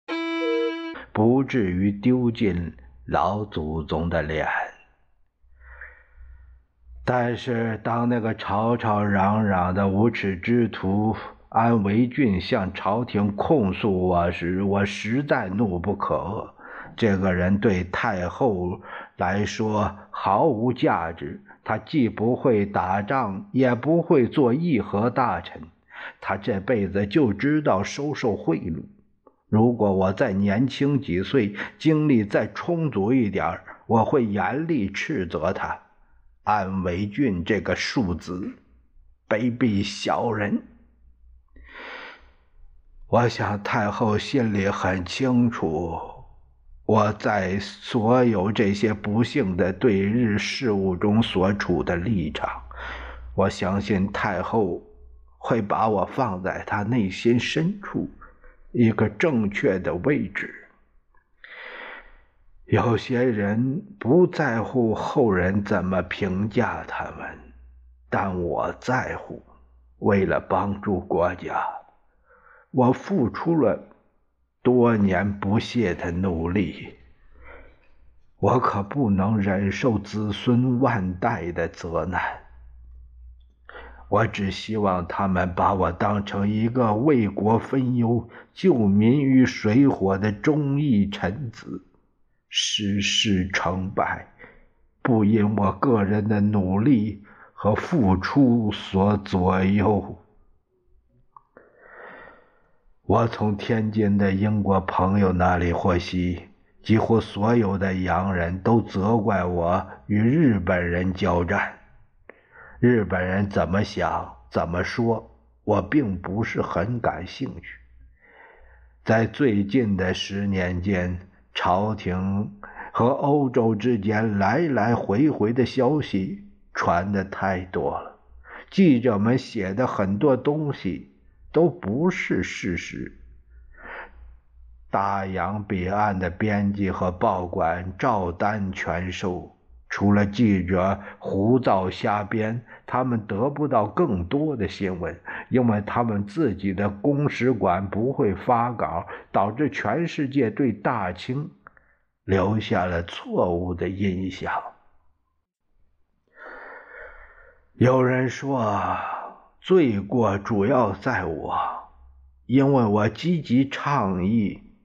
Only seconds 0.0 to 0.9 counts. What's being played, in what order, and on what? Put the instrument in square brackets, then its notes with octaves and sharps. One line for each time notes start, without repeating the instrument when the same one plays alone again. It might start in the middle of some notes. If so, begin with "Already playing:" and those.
[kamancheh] E4
[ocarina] B4
A#4